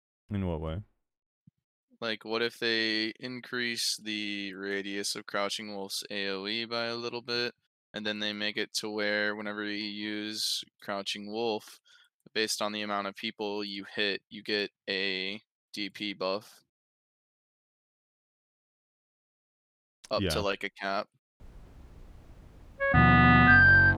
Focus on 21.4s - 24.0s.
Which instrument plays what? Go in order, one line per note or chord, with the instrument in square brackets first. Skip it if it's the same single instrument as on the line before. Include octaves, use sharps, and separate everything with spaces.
[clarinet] C#5
[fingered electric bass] D#2 B2 F3 [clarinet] B3
[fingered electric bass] F#1 [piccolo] G6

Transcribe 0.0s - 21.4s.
In what way? Like, what if they increase the radius of Crouching Wolf's AoE by a little bit, and then they make it to where whenever you use Crouching Wolf, based on the amount of people you hit, you get a DP buff up Yeah. to like a cap,